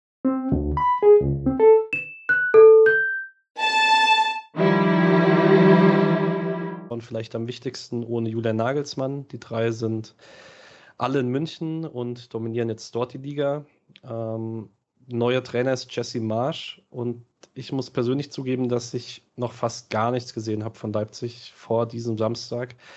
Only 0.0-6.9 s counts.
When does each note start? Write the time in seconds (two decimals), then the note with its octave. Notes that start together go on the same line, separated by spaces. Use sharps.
0.25 C4
0.52 D2
0.77 B5
1.03 G#4
1.21 C#2
1.47 C4
1.60 A4
1.93 E7
2.29 F#6
2.54 A4
2.86 G6
3.59 A5
4.55 D#3 F3 G3 E4